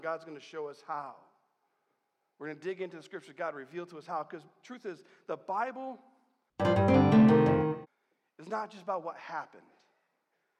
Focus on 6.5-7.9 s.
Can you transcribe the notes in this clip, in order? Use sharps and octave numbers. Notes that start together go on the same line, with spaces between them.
G2
F3
G2
C4
D3
C3 A3
D#3
F2